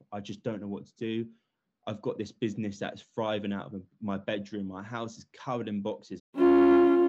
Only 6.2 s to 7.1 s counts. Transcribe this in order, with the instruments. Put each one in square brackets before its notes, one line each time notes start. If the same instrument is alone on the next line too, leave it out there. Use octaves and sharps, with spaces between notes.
[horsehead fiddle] C#4 F4